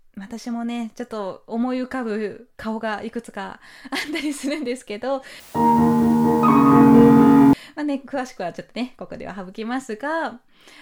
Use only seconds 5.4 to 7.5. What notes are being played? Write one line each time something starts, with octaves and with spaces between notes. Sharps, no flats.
D#2 A#5
D#2
D#2
D#2
D#6
C#3 C#6
D#2
A#3
C#3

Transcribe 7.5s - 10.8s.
まあね、詳しくはちょっとね、ここでは省きますが、